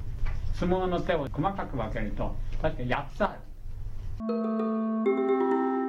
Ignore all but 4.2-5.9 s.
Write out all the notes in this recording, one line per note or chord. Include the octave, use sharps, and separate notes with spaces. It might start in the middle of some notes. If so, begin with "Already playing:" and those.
Already playing: A3
A#4
A4
A4
C4 G4
G4
G4
F4
E4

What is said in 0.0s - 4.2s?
相撲の手を細かく分けると確か8つある。